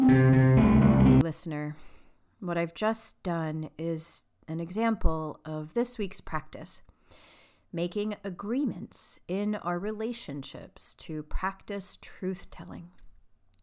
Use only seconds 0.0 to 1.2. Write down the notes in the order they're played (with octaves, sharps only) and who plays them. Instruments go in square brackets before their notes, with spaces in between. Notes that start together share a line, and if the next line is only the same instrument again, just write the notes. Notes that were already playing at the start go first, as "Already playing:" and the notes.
Already playing: [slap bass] C4
C3
C3
C2 A3
C2 G3
A3
C3 C4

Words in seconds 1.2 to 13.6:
listener, what I've just done is an example of this week's practice making agreements in our relationships to practice truth telling.